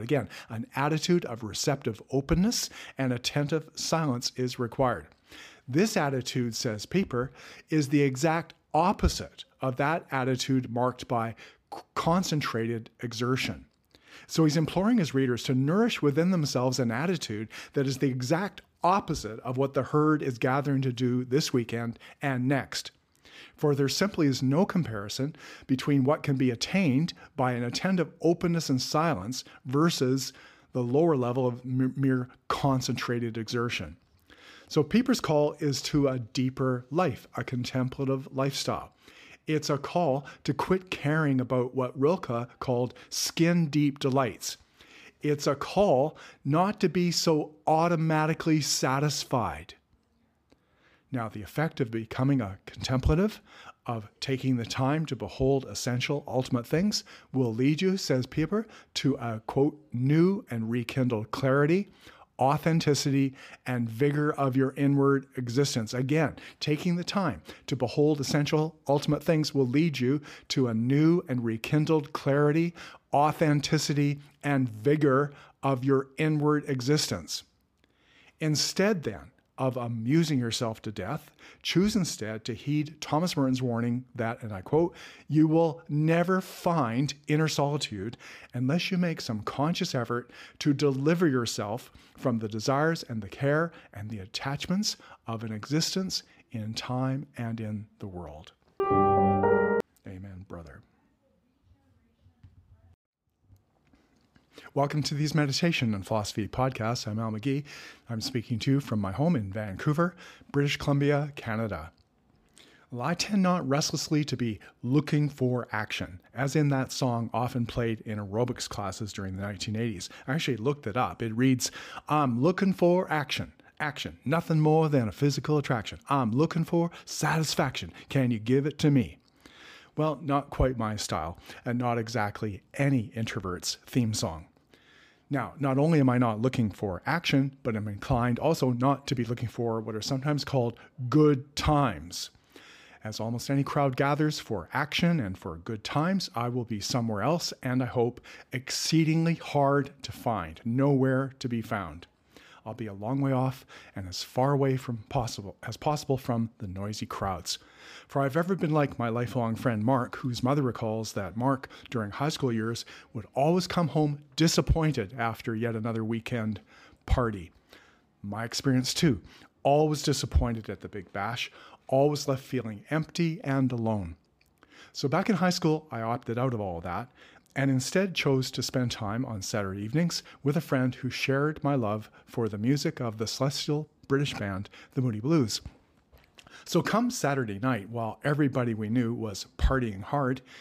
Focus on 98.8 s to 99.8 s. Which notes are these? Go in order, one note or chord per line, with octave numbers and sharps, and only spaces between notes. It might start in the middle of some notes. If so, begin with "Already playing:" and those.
Already playing: G4
G2
G3
G#3 A#4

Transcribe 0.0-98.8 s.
Again, an attitude of receptive openness and attentive silence is required. This attitude, says Pieper, is the exact opposite of that attitude marked by concentrated exertion. So he's imploring his readers to nourish within themselves an attitude that is the exact opposite of what the herd is gathering to do this weekend and next. For there simply is no comparison between what can be attained by an attentive openness and silence versus the lower level of mere concentrated exertion. So, Pieper's call is to a deeper life, a contemplative lifestyle. It's a call to quit caring about what Rilke called skin deep delights. It's a call not to be so automatically satisfied. Now, the effect of becoming a contemplative, of taking the time to behold essential, ultimate things, will lead you, says Pieper, to a quote, new and rekindled clarity, authenticity, and vigor of your inward existence. Again, taking the time to behold essential, ultimate things will lead you to a new and rekindled clarity, authenticity, and vigor of your inward existence. Instead, then, of amusing yourself to death, choose instead to heed Thomas Merton's warning that, and I quote, you will never find inner solitude unless you make some conscious effort to deliver yourself from the desires and the care and the attachments of an existence in time and in the world.